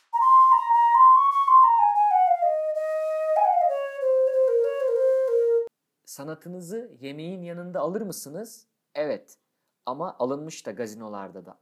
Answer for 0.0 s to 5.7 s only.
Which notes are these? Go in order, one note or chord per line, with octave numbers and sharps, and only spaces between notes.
A#5
C6
A#5
A#5
C6
C#6
C#6
C6
A#5
G#5
G#5
F#5
F5
D#5
D#5
G#5
F#5
F5
D#5
C#5
C5
C#5
C5
A#4
C#5
C5
A#4
C5
A#4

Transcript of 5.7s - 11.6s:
sanatınızı yemeğin yanında alır mısınız? Evet. Ama alınmış da gazinolarda da.